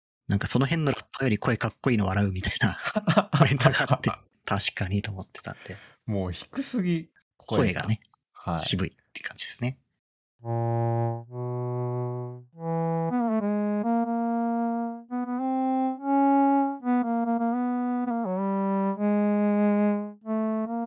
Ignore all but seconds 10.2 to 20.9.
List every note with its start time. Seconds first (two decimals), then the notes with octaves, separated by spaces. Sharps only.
10.42 A#2
11.27 B2
12.56 E3
13.11 B3
13.22 A#3
13.30 A3
13.41 G#3
13.84 A#3
14.05 A#3
15.11 B3
15.26 B3
15.41 C4
15.97 C#4
16.83 B3
17.04 A#3
17.26 A#3
17.40 A#3
17.55 B3
18.07 B3
18.10 A#3
18.26 F#3
18.40 G3
18.97 G#3
20.24 A3
20.67 A#3